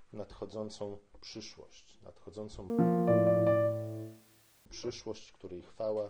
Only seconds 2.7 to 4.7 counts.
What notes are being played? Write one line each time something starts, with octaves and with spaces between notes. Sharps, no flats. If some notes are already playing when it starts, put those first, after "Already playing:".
Already playing: A#3
F3
A2 D5
D5
A2
D5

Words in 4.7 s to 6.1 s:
przyszłość, której chwała